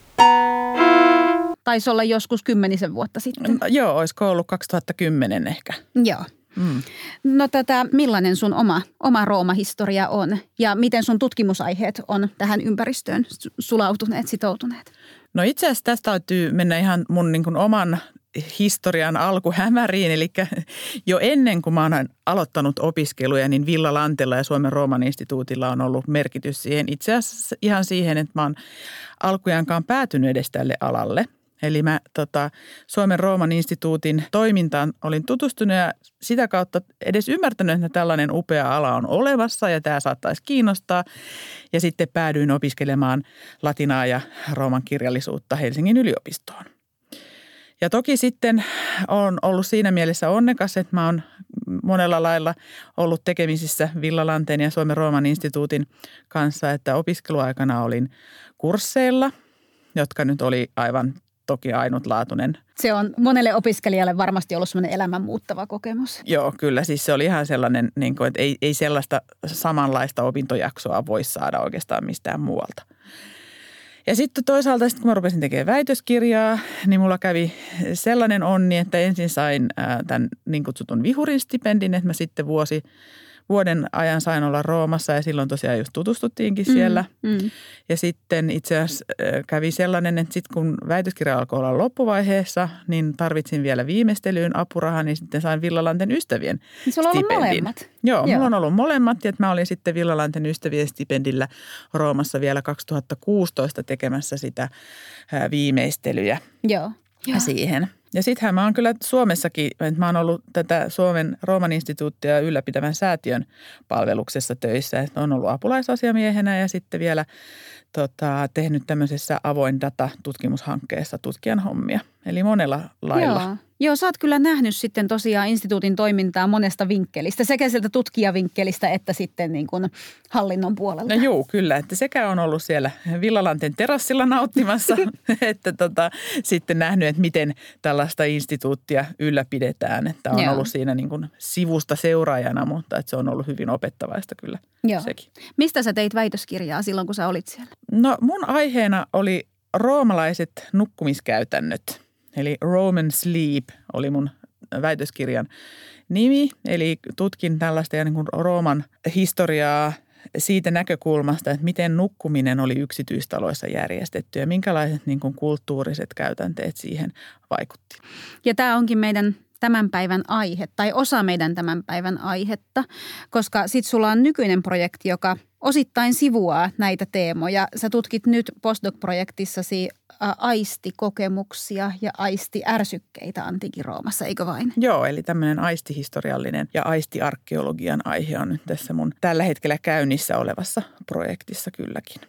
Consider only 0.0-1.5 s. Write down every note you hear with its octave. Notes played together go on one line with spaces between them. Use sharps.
B3 A#5
E4 F4